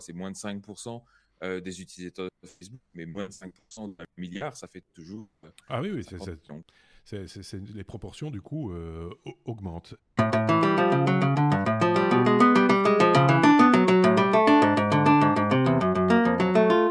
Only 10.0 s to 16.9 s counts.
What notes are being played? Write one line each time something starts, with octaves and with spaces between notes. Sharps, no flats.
A2
A2
E3
G3
F3
C#3
F#3
C#3
D3
G2
A2
F3
G3
B2
G#3
B3
G3
G3
G#3
F3
C#3
E3
D4
B3
F#3
F#3
A2
G3
A3
D4
G#2
G#2
D3
D4
G#2
G#2
C3
E2
F#2
F#2
A#3
F2
F#3
A3
F4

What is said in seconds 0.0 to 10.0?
C'est moins de 5% euh, des utilisateurs de Facebook, mais moins de 5% d'un milliard, ça fait toujours. Euh, ah oui, oui, c'est les proportions du coup euh, augmentent.